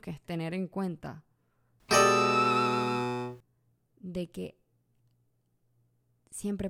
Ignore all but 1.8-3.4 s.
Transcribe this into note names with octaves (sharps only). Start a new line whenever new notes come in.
B2 G#3 G4 A4 D5 D#5 E6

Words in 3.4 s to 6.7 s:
de que siempre